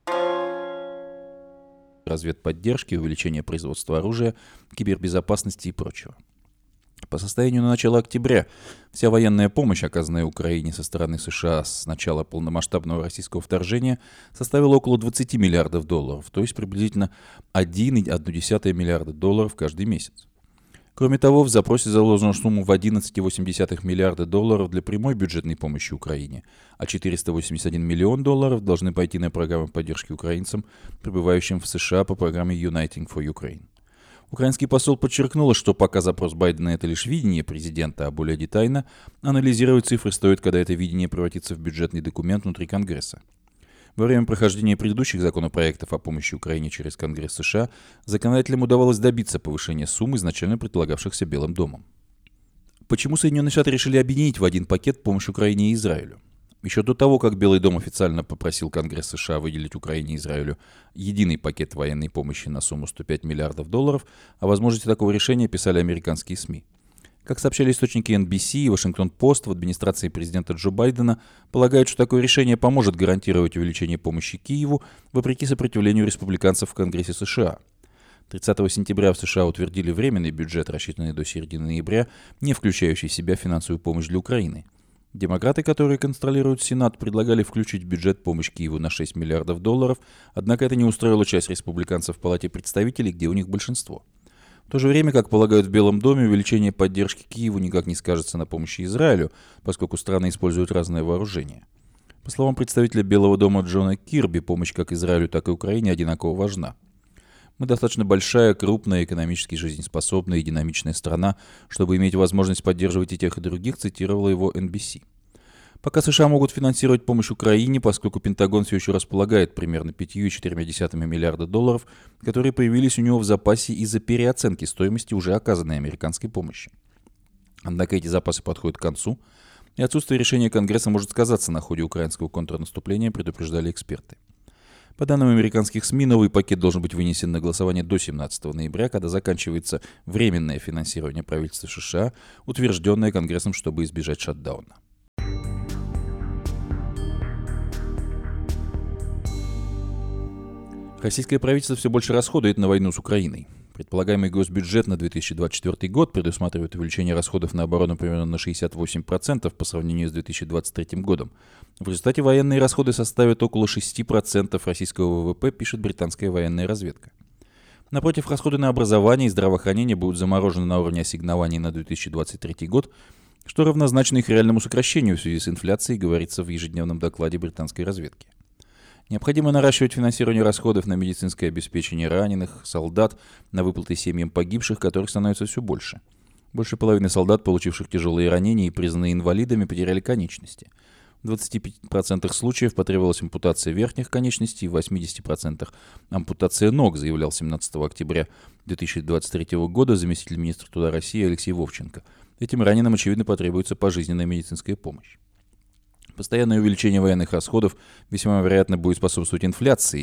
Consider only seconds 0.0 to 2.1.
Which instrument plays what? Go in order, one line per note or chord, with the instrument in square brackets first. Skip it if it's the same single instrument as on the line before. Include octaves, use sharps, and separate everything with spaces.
[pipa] F3 C#4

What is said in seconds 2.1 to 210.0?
разведподдержки, увеличения производства оружия, кибербезопасности и прочего. По состоянию на начало октября вся военная помощь, оказанная Украине со стороны США с начала полномасштабного российского вторжения, составила около 20 миллиардов долларов, то есть приблизительно 1,1 миллиарда долларов каждый месяц. Кроме того, в запросе заложена сумму в 11,8 миллиарда долларов для прямой бюджетной помощи Украине, а 481 миллион долларов должны пойти на программу поддержки украинцам, пребывающим в США по программе Uniting for Ukraine. Украинский посол подчеркнул, что пока запрос Байдена– это лишь видение президента, а более детально анализировать цифры стоит, когда это видение превратится в бюджетный документ внутри Конгресса. Во время прохождения предыдущих законопроектов о помощи Украине через Конгресс США законодателям удавалось добиться повышения сумм, изначально предполагавшихся Белым домом. Почему Соединенные Штаты решили объединить в один пакет помощь Украине и Израилю? Еще до того, как Белый дом официально попросил Конгресс США выделить Украине и Израилю единый пакет военной помощи на сумму 105 миллиардов долларов, о возможности такого решения писали американские СМИ. Как сообщали источники NBC и Вашингтон-Пост, в администрации президента Джо Байдена полагают, что такое решение поможет гарантировать увеличение помощи Киеву вопреки сопротивлению республиканцев в Конгрессе США. 30 сентября в США утвердили временный бюджет, рассчитанный до середины ноября, не включающий в себя финансовую помощь для Украины– Демократы, которые контролируют Сенат, предлагали включить в бюджет помощь Киеву на 6 миллиардов долларов, однако это не устроило часть республиканцев в Палате представителей, где у них большинство. В то же время, как полагают в Белом доме, увеличение поддержки Киеву никак не скажется на помощи Израилю, поскольку страны используют разное вооружение. По словам представителя Белого дома Джона Кирби, помощь как Израилю, так и Украине одинаково важна. Мы достаточно большая, крупная, экономически жизнеспособная и динамичная страна, чтобы иметь возможность поддерживать и тех, и других, цитировала его NBC. Пока США могут финансировать помощь Украине, поскольку Пентагон все еще располагает примерно 5,4 миллиарда долларов, которые появились у него в запасе из-за переоценки стоимости уже оказанной американской помощи. Однако эти запасы подходят к концу, и отсутствие решения Конгресса может сказаться на ходе украинского контрнаступления, предупреждали эксперты. По данным американских СМИ, новый пакет должен быть вынесен на голосование до 17 ноября, когда заканчивается временное финансирование правительства США, утвержденное Конгрессом, чтобы избежать шатдауна. Российское правительство все больше расходует на войну с Украиной. Предполагаемый госбюджет на 2024 год предусматривает увеличение расходов на оборону примерно на 68% по сравнению с 2023 годом. В результате военные расходы составят около 6% российского ВВП, пишет британская военная разведка. Напротив, расходы на образование и здравоохранение будут заморожены на уровне ассигнований на 2023 год, что равнозначно их реальному сокращению в связи с инфляцией, говорится в ежедневном докладе британской разведки. Необходимо наращивать финансирование расходов на медицинское обеспечение раненых, солдат, на выплаты семьям погибших, которых становится все больше. Больше половины солдат, получивших тяжелые ранения и признанные инвалидами, потеряли конечности. В 25% случаев потребовалась ампутация верхних конечностей, в 80% ампутация ног, заявлял 17 октября 2023 года заместитель министра труда России Алексей Вовченко. Этим раненым, очевидно, потребуется пожизненная медицинская помощь. Постоянное увеличение военных расходов весьма вероятно будет способствовать инфляции